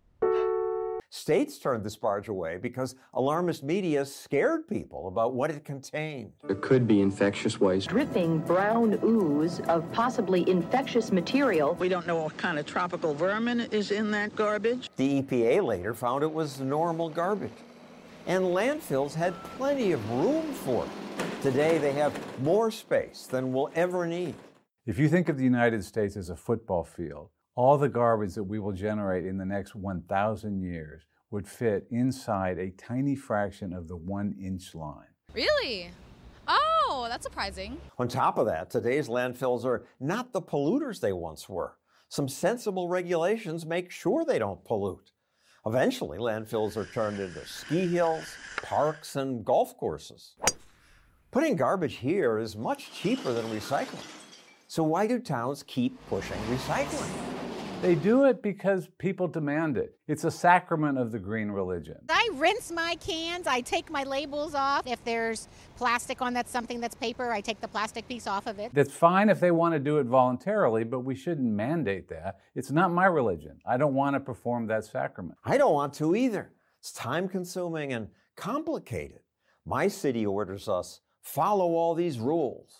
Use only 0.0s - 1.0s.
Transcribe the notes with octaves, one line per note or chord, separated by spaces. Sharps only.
F#4 A4